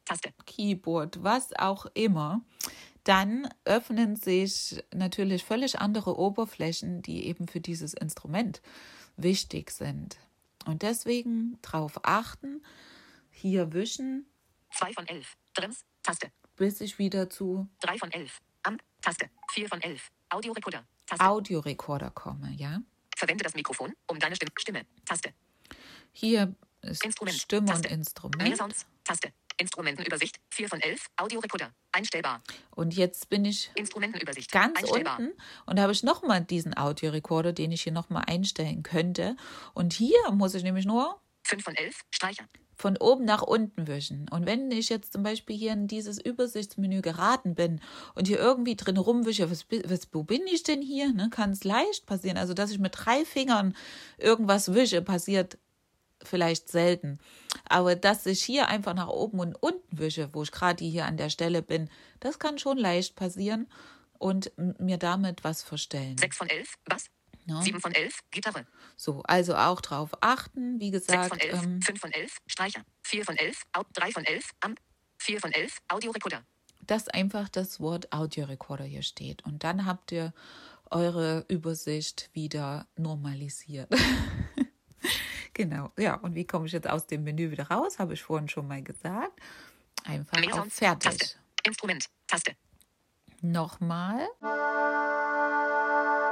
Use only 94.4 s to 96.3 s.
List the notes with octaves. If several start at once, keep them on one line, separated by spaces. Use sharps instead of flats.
A3 D4